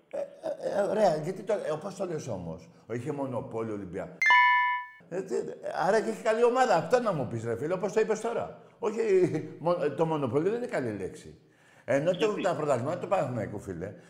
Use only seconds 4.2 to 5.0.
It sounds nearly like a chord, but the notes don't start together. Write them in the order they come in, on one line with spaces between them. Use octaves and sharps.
C7 A6 B5 C#7